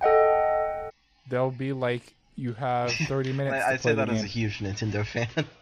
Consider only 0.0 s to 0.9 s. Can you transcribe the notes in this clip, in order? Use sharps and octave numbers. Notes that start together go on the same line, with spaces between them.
A4 D#5 F#5 G5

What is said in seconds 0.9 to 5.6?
they'll be like, you have 30 minutes. I, I'd play say that as a huge Nintendo fan.